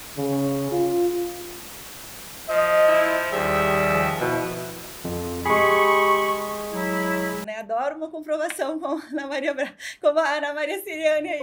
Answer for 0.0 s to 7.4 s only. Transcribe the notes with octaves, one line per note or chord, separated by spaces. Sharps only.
C#3
F4
F3 C5 D#5
E4
D#2 G3 G#4 E5
F3
B2 E4
F2
G#3 G4 G#4 B5 C#6
F#3 E4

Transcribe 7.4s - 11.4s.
né? Adoro uma comprovação como a Ana Maria, como a Ana Maria Siriane aí.